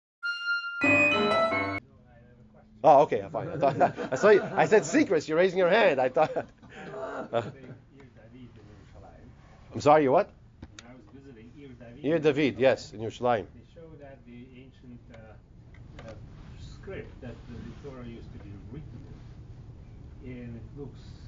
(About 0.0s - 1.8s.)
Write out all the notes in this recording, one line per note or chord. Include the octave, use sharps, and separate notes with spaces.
F6
G#1 D4 B6 D#7
D#2 G#3 E6 F#7
E5
G2 C#7